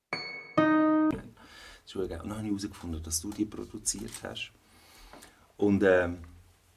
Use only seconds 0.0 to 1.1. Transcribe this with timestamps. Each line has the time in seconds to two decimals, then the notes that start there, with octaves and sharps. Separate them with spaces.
0.13 C#7
0.57 D#4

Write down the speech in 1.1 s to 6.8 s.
Das ist nur geil. Und dann habe ich herausgefunden, dass du die produziert hast. Und ähm,